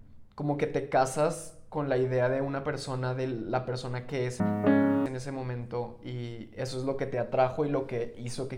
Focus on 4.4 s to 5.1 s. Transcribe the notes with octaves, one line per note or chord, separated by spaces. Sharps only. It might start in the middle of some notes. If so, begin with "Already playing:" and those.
Already playing: G#2
G#3 C#4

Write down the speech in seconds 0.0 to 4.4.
como que te casas con la idea de una persona, de la persona que es